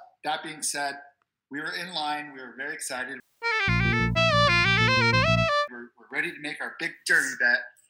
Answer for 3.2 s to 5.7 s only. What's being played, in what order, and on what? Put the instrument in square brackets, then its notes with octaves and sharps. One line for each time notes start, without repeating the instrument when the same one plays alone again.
[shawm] A#4
A4
G4
[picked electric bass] A#1 [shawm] F4
[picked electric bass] A#2 [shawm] G4
[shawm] A4
[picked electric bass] A#1
[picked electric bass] A#1 [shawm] E5
[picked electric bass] A#1 [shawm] D5
[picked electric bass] A#1 [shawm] F4
[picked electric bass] A#1 [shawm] G4
[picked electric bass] A#2 [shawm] A4
[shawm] C5
[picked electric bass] A#2 [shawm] A#4
[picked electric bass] A#1 [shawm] C5
[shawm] E5
[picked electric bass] A#1
[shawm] E5
D5